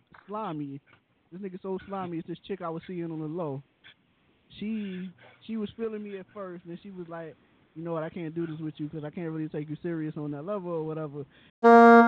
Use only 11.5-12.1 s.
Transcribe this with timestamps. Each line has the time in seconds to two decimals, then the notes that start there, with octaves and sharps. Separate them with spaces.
11.64 A#3